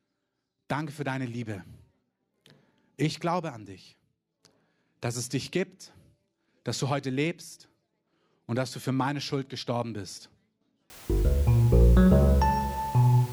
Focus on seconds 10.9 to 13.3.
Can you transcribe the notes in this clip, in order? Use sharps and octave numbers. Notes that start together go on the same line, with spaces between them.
G1
C#2
A#2
A#1
F#3
C#2
A5
B2